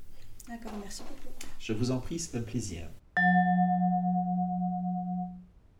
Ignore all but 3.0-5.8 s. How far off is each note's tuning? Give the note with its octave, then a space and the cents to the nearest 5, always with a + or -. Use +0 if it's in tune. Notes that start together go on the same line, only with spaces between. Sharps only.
F#3 -45 F#5 -25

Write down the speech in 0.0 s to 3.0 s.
D'accord, merci beaucoup. Je vous en prie, c'est un plaisir.